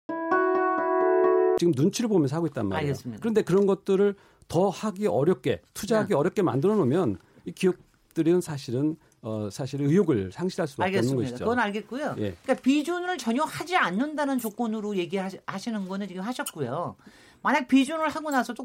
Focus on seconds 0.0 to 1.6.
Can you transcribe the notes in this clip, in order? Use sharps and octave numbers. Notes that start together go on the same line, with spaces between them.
E4
F#4
F#4
E4
A4
F#4